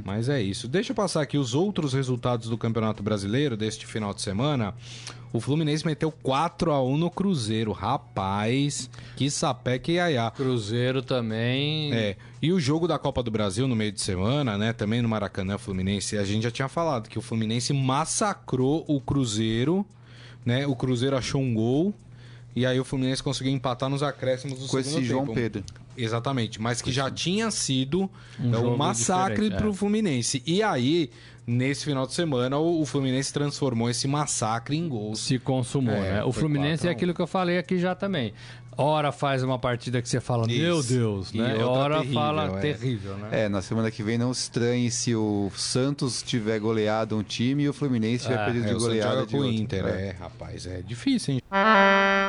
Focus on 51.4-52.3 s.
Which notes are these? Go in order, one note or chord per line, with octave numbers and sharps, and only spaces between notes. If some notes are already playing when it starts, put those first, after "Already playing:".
G3
A3
G3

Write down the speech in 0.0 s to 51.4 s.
Mas é isso. Deixa eu passar aqui os outros resultados do Campeonato Brasileiro deste final de semana. O Fluminense meteu 4 a 1 no Cruzeiro. Rapaz, que sapé que iaiá. Cruzeiro também. É. E o jogo da Copa do Brasil no meio de semana, né? Também no Maracanã Fluminense. A gente já tinha falado que o Fluminense massacrou o Cruzeiro, né? O Cruzeiro achou um gol e aí o Fluminense conseguiu empatar nos acréscimos do Com segundo esse tempo. João Pedro. Exatamente, mas que já tinha sido um, Um jogo massacre diferente, pro é. Fluminense. E aí, nesse final de semana, o, o Fluminense transformou esse massacre em gols. se consumou, É, né? O Fluminense 4 a é 1. aquilo que eu falei aqui já também. Ora faz uma partida que você fala, Isso. meu Deus, E né? outra Ora terrível, fala é. terrível, né? É, na semana que vem não estranhe se o Santos tiver goleado um time e o Fluminense tiver É, perdido É, de goleada de com outro. Inter, É. é. rapaz, é difícil, hein?